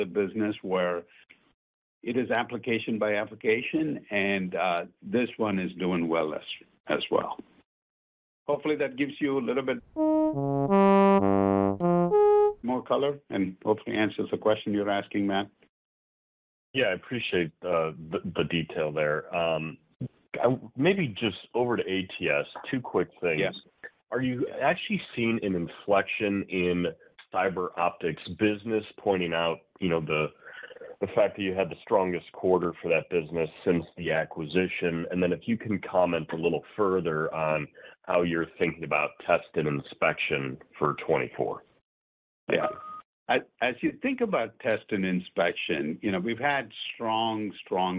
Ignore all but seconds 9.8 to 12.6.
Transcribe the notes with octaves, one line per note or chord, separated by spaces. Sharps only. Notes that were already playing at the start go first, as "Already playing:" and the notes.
D#4
C#3
G3
G2
F3
G#4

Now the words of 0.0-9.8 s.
the business where it is application by application, and uh, this one is doing well as well. Hopefully, that gives you a little bit